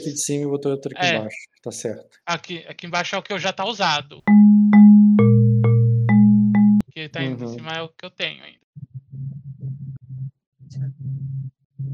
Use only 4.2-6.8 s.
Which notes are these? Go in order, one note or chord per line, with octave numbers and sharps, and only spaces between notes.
G#3
G#3
A#2
A#2
G#3
G#3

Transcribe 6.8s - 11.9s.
O que tá indo Uhum. em cima é o que eu tenho ainda.